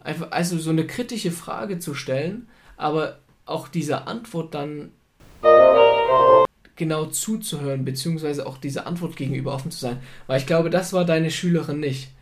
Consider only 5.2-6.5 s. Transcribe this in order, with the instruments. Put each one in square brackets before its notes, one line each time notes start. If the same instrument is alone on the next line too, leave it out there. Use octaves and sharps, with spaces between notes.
[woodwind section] A#2 [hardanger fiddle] D#5
[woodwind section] C3
[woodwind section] A#2 [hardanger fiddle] A#4
[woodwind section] C3 [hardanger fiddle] C5
[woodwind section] A#2
A2 C3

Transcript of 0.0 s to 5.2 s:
Einfach, also so eine kritische Frage zu stellen, aber auch dieser Antwort dann